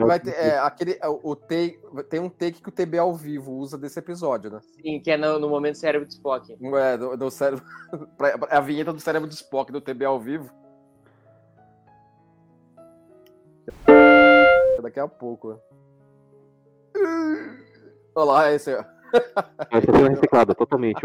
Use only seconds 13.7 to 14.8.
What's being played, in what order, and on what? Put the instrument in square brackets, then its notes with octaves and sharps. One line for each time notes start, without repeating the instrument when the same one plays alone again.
[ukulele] D4 [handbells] A4 [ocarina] C5 [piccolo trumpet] F5